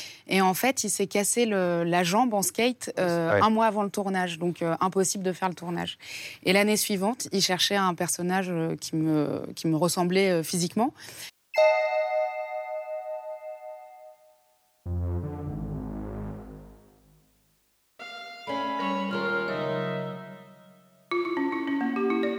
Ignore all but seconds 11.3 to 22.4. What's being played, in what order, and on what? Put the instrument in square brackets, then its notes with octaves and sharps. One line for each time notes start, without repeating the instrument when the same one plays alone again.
[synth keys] D#5 F#5 A5 C7 E7
[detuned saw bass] F2
D3
G#1
[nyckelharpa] F5
[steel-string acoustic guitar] A3 C#4 [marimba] D5 G#5 [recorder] B5
[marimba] G3 [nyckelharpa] C#5
[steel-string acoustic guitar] D#2 G#3 A#4 [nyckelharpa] F4 [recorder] F6
[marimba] C#3 F#3 C#5 [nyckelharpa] D#4 [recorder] E5
[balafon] F4
E4
C#4
E4
C#4
A#3
G4
E4
D5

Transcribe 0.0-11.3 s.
Et en fait, il s'est cassé le- la jambe en skate euh, Ouais. un mois avant le tournage, donc euh, impossible de faire le tournage. Et l'année suivante, il cherchait un personnage euh, qui me, qui me ressemblait physiquement.